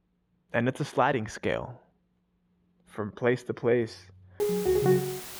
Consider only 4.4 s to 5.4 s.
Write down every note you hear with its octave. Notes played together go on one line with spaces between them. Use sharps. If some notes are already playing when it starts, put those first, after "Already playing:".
Already playing: G#4
F#3
C#2 F#4
G#4
C#3 F#3 F#4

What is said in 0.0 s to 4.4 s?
And it's a sliding scale from place to place,